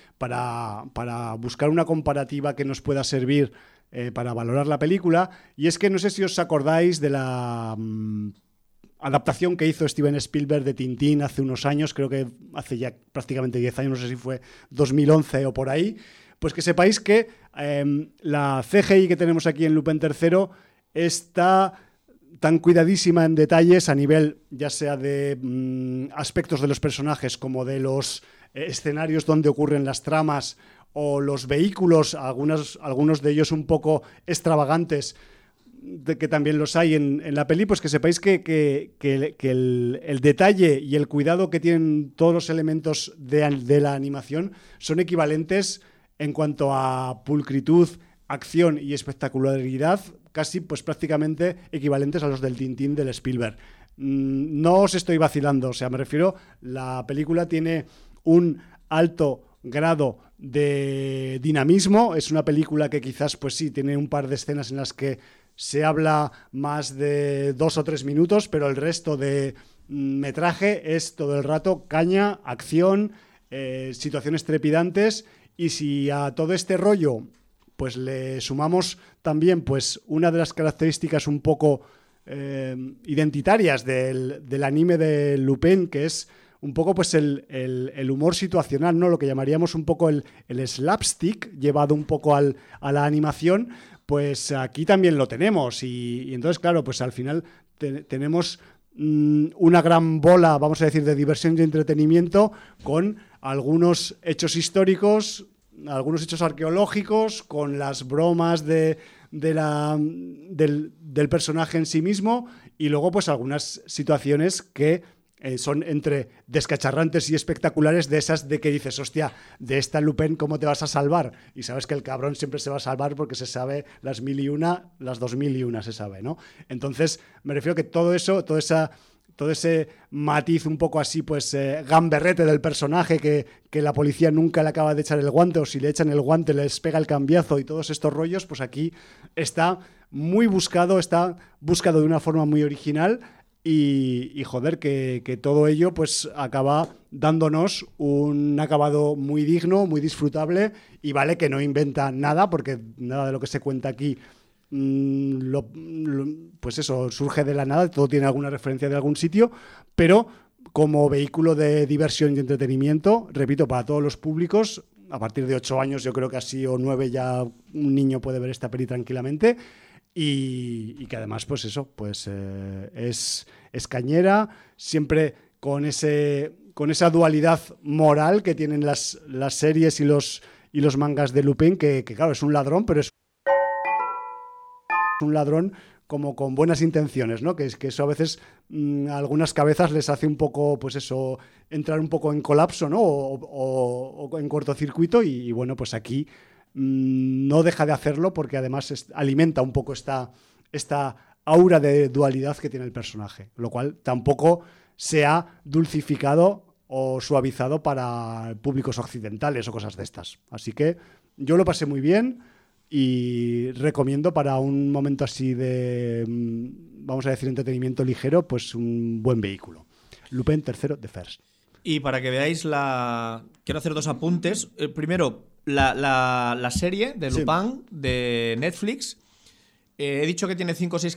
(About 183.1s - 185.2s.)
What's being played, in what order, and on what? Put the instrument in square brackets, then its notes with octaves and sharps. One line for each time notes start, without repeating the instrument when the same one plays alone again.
[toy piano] C#5 C6 [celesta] G5 A5 A#6
[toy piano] A5 C#6 [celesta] B6
[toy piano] B4 [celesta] B5
[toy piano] A5 [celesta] C6 D#6 A6